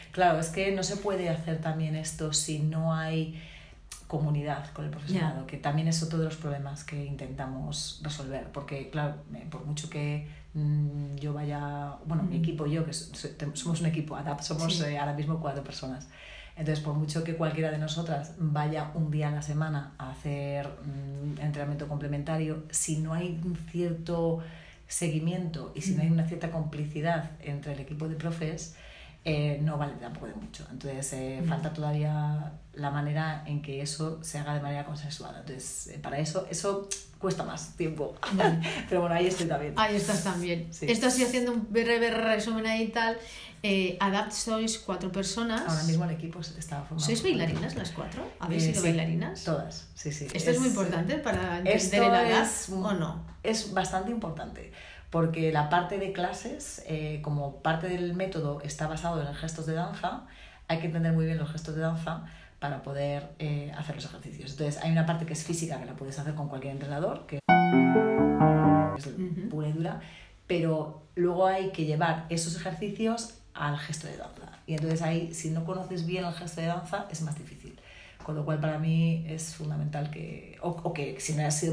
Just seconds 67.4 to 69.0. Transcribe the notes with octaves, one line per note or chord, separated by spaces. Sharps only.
F3 F#5
C3
A3
D2
D#3
G2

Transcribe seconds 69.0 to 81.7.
es pura y dura, pero luego hay que llevar esos ejercicios al gesto de danza. Y entonces ahí, si no conoces bien el gesto de danza, es más difícil. Con lo cual, para mí es fundamental que, o, o que si no has sido